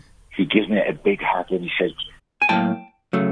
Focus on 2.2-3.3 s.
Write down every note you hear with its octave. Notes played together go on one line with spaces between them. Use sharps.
G#5
A2 F#3 A#3 G5 A5
C#3 F#3 A3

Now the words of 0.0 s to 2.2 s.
He gives me a big hug and he says,